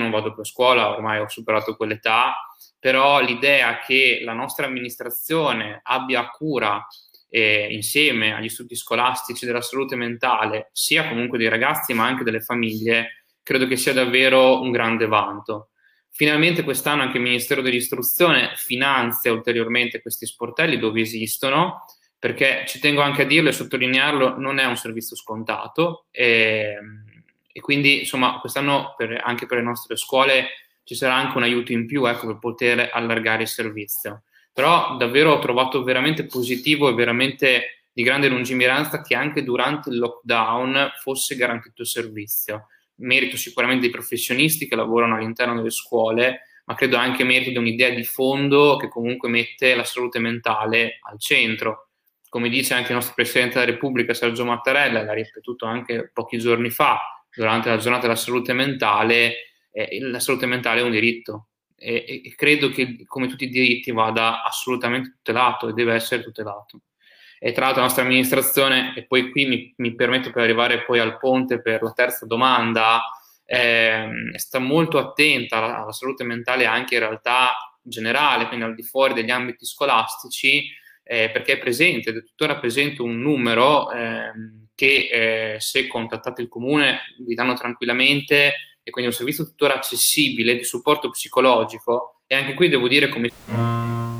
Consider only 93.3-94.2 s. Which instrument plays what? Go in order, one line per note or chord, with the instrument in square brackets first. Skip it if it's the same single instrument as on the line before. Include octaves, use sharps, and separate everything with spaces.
[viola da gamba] A#2